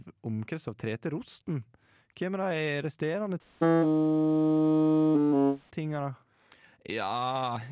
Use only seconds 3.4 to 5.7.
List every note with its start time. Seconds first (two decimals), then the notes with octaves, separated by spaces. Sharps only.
3.62 E3
3.83 D#3
5.16 D3
5.32 C#3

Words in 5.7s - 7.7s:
tingene? Ja,